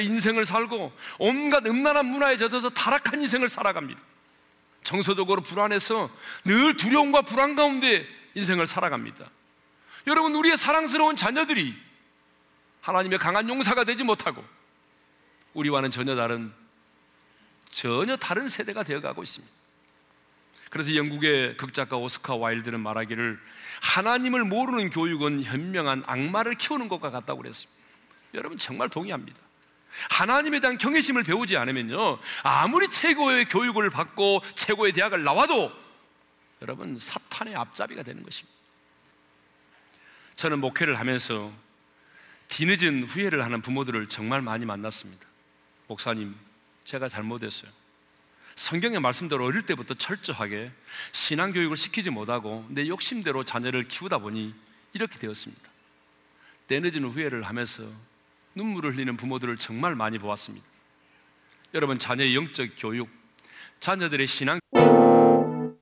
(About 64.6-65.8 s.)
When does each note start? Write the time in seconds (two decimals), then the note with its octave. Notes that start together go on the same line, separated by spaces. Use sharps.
64.75 A#2 D#3 B3 C4 A4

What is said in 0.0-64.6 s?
인생을 살고 온갖 음란한 문화에 젖어서 타락한 인생을 살아갑니다. 정서적으로 불안해서 늘 두려움과 불안 가운데 인생을 살아갑니다. 여러분, 우리의 사랑스러운 자녀들이 하나님의 강한 용사가 되지 못하고 우리와는 전혀 다른 전혀 다른 세대가 되어가고 있습니다. 그래서 영국의 극작가 오스카 와일드는 말하기를 하나님을 모르는 교육은 현명한 악마를 키우는 것과 같다고 그랬습니다. 여러분 정말 동의합니다. 하나님에 대한 경외심을 배우지 않으면요, 아무리 최고의 교육을 받고 최고의 대학을 나와도 여러분 사탄의 앞잡이가 되는 것입니다. 저는 목회를 하면서 뒤늦은 후회를 하는 부모들을 정말 많이 만났습니다. 목사님, 제가 잘못했어요. 성경의 말씀대로 어릴 때부터 철저하게 신앙교육을 시키지 못하고 내 욕심대로 자녀를 키우다 보니 이렇게 되었습니다. 때늦은 후회를 하면서 눈물을 흘리는 부모들을 정말 많이 보았습니다. 여러분, 자녀의 영적 교육, 자녀들의 신앙